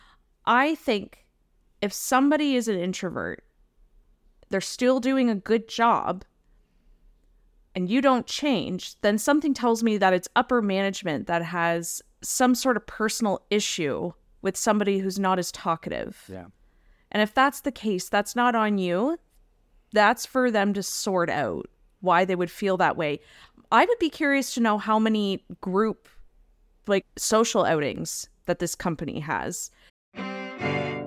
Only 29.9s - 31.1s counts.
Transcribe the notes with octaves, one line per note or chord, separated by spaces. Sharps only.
G3 C4
G2 B2 D3 G3 F#4 F5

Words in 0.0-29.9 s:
I think if somebody is an introvert, they're still doing a good job, and you don't change, then something tells me that it's upper management that has some sort of personal issue with somebody who's not as talkative. Yeah. And if that's the case, that's not on you. That's for them to sort out why they would feel that way. I would be curious to know how many group, like social outings that this company has.